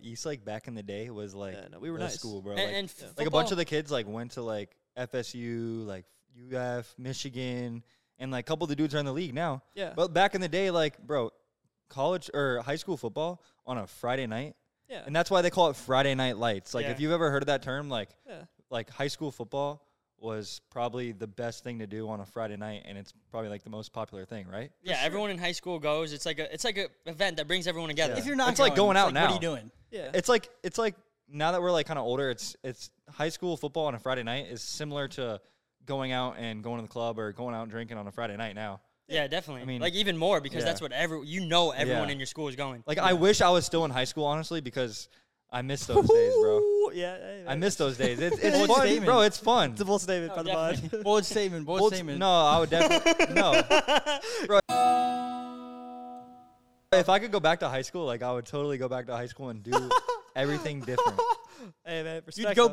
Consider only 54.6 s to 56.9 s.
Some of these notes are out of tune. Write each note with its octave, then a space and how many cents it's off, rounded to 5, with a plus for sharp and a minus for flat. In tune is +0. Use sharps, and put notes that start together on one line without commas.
B3 +0 E4 -15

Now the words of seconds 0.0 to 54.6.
East like back in the day was like Yeah, no, we were the nice. school, bro. And, like, and like a bunch of the kids like went to like FSU, like UF, Michigan, and like a couple of the dudes are in the league now. Yeah. But back in the day, like, bro, college or high school football on a Friday night, Yeah, and that's why they call it Friday Night Lights. Like, Yeah. if you've ever heard of that term, like, yeah. like high school football was probably the best thing to do on a Friday night, and it's probably like the most popular thing, right? yeah, everyone in high school goes. It's like a it's like a event that brings everyone together. If you're not, It's like going out now, what now. are you doing? Yeah. It's like it's like now that we're like kind of older, it's it's high school football on a Friday night is similar to going out and going to the club or going out and drinking on a Friday night now. Yeah, definitely. I mean- like even more because Yeah. that's what every you know everyone Yeah. in your school is going. Like I wish I was still in high school, honestly, because I miss those days, bro. Ooh, yeah, hey, I man. miss those days. It's, it's Bold fun, statement. bro. It's fun. It's a bold statement by the definitely. bud. Bold statement. Bold Well, statement. no, I would definitely no, bro.